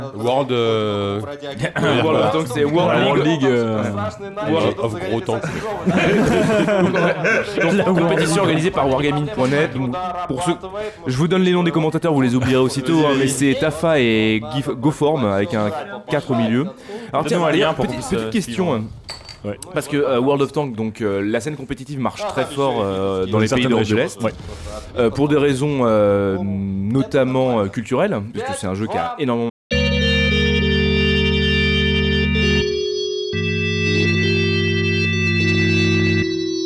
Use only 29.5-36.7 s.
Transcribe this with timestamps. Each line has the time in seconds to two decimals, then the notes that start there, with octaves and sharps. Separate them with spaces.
29.71 D#2 D3 G3 A#3 B4 C#5
29.91 B4
30.01 A#4 C5
30.31 G#4 A#4
30.61 G4 A4
32.35 A4
32.42 F#4 G#4
33.33 G2 E3 A3
33.87 D#4
33.95 E4
34.05 F4
34.14 F#4
34.23 F4 G4
35.13 F#4
35.27 F4
35.40 E4 F#4